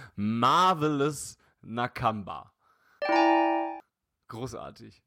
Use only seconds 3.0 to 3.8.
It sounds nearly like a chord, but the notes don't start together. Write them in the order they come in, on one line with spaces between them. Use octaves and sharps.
D5 G5 E4 A#5 G#5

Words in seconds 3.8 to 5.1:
Großartig.